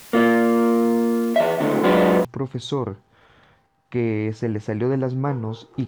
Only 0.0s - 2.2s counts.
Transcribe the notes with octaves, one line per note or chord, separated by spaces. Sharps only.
A#3 F4
E2 E5
C#2 A2 D3
F#3 G#3 D4 F4 B4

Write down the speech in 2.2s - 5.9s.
profesor que se le salió de las manos y